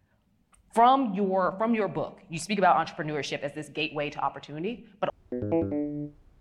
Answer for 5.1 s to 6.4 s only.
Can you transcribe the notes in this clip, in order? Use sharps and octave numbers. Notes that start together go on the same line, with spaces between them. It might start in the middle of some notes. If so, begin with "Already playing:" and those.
B2
G#2
E3
G2
D3